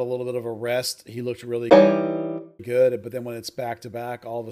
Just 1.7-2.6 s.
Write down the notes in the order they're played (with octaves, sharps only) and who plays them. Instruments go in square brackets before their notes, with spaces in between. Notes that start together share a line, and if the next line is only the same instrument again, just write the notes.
[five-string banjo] E3 G3 D#4 C#5 G#5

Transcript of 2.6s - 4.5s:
good. But then when it's back to back, all of a